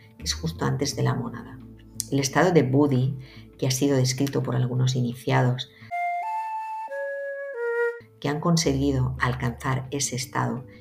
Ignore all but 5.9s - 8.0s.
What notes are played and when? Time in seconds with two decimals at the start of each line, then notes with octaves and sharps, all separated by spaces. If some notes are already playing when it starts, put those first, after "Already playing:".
Already playing: F5
6.23 A5
6.89 C#5
7.54 A#4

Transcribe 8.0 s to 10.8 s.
que han conseguido alcanzar ese estado,